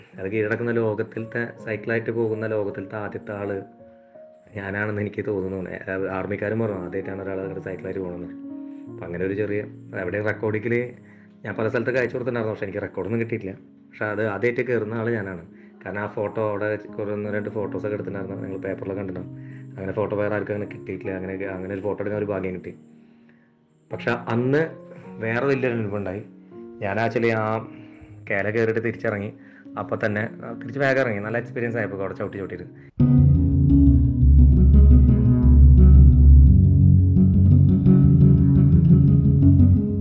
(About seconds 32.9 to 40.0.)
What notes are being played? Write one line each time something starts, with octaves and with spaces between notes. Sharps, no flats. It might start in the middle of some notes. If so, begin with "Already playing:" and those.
C#3 B3
E2
C#3
E2
C#2 C#4
B2
B2
C#2
B2 B3
E3
C#2 F#3
C#2 G#3
B2 B3
B2 G#3
B2
C#2
B2
C#2 F#3
B2
C#2
B2
F#2
C#3
F#2
C#3
F#2 F#3
F#2 G#3
G#3
C#3 B3
C#3 F#3
C#3 F#3
E2
C#3 F#3
C#3
E2 F#3
E2 E3
E3
C#3 F#3
E2 G#3
C#3 G#3
F#2 C#4
F#2 B3
G#3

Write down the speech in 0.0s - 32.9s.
അത് കീഴടക്കുന്ന ലോകത്തിലത്തെ സൈക്കിളായിട്ട് പോകുന്ന ലോകത്തിലത്തെ ആദ്യത്തെ ആൾ ഞാനാണെന്ന് എനിക്ക് തോന്നുന്നു. ആർമിക്കാരും പറഞ്ഞു ആദ്യമായിട്ടാണ് ഒരാൾ അങ്ങനെ സൈക്കിളായിട്ട് പോകുന്നത് അപ്പം അങ്ങനെ ഒരു ചെറിയ അവിടെ റെക്കോർഡിങ്ങിൽ ഞാൻ പല സ്ഥലത്തൊക്കെ അയച്ചു കൊടുത്തിട്ടുണ്ടായിരുന്നു പക്ഷെ എനിക്ക് റെക്കോർഡൊന്നും കിട്ടിയിട്ടില്ല. പക്ഷേ അത് ആദ്യമായിട്ട് കയറുന്ന ആൾ ഞാനാണ്. കാരണം ആ ഫോട്ടോ അവിടെ കുറേ ഒന്ന് രണ്ട് ഫോട്ടോസൊക്കെ എടുത്തിട്ടുണ്ടായിരുന്നു. നിങ്ങൾ പേപ്പറിലൊക്കെ കണ്ടിട്ടുണ്ടാവും അങ്ങനെ ഫോട്ടോ വേറെ ആർക്കും അങ്ങനെ കിട്ടിയിട്ടില്ല. അങ്ങനെ അങ്ങനെ ഒരു ഫോട്ടോ എടുക്കാൻ ഒരു ഭാഗ്യം കിട്ടി. പക്ഷെ അന്ന് വേറെ വലിയൊരു അനുഭവം ഉണ്ടായി. ഞാൻ ആക്ച്വലി ആ കേല കയറിയിട്ട് തിരിച്ചിറങ്ങി. അപ്പോൾ തന്നെ തിരിച്ച് വേഗം ഇറങ്ങി. നല്ല എക്സ്പീരിയൻസ് ആയപ്പോൾ അവിടെ ചവിട്ടി ചവിട്ടിയിട്ട്.